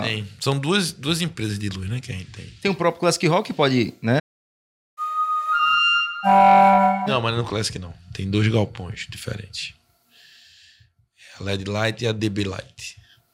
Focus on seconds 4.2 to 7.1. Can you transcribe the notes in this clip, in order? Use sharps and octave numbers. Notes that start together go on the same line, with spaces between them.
D#6
F6
G3 F#5 G5